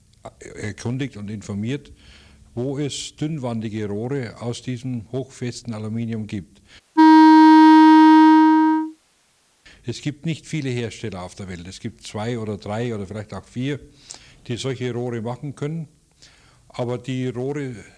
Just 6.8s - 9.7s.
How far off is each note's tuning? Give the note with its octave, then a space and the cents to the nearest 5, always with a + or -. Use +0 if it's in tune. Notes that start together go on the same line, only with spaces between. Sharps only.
D#4 +15